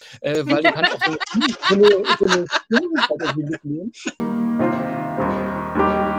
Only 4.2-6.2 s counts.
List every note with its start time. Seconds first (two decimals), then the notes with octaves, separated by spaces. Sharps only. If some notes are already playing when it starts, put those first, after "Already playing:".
Already playing: D#3 G3 A#3
4.59 C3 D#3 C4 F4 C5
5.17 D#2 D#3 G3 C4
5.75 D#2 D#3 G3 D#4 G4